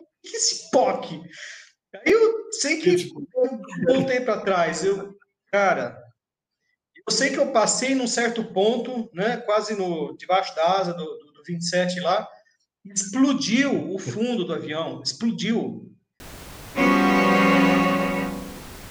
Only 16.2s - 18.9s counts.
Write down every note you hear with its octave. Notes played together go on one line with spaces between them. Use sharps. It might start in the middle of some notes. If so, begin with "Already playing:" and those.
F3 G3 B3 C#4 F#4 C#5